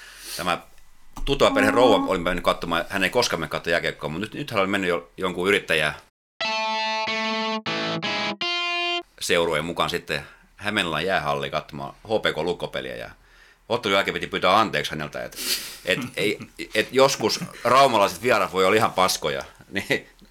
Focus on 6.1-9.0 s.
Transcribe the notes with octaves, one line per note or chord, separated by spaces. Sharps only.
E5 A5
A3
E3 A3
G#3 E4
F4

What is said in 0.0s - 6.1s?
tämä tutua perhe rouva oli mennyt katsomaan, hän ei koskaan mennyt katsomaan jääkiekkoa, mutta nyt, nyt hän oli mennyt jo, jonkun yrittäjä